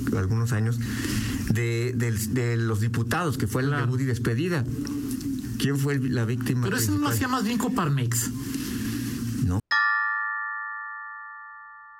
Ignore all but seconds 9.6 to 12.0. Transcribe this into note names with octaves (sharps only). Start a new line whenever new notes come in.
A5 D6 F6 A6 A#6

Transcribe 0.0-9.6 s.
algunos años de, los diputados, que fue el Claro. debut y despedida. ¿Quién fue el- la víctima? pero ese no lo hacía más bien Coparmex. No,